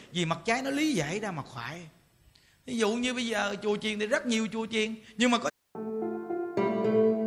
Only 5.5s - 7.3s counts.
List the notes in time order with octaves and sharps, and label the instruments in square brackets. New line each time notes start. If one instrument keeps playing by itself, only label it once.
[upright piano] A3
F4
F4
[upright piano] A2 [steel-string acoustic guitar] G3
[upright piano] A2 [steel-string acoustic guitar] A3